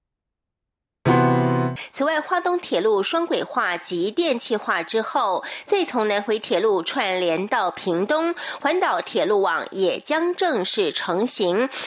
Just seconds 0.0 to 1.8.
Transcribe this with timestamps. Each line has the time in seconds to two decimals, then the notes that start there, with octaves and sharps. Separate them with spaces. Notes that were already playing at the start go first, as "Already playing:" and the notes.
1.05 C3 E3 B3 F#4 C6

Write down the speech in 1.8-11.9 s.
此外，花东铁路双轨化及电气化之后，再从南回铁路串联到屏东，环岛铁路网也将正式成型。